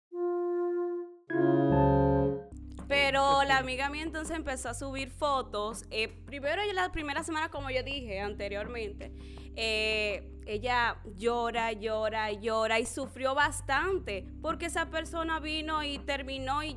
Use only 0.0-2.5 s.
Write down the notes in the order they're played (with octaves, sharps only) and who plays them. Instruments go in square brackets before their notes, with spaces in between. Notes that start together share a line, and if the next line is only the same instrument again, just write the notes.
[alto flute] F4
[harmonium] C#3 [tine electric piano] E4 G#6 [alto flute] F4
[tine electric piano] C#2 F#3 A5 [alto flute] C5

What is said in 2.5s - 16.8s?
Pero la amiga mía entonces empezó a subir fotos. Eh, primero, la primera semana, como yo dije anteriormente, eh, ella llora, llora, llora y sufrió bastante porque esa persona vino y terminó y